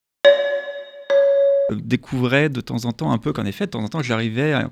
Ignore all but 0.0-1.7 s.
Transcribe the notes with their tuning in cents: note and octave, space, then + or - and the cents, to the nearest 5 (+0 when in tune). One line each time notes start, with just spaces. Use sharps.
C#5 +40
C#5 +10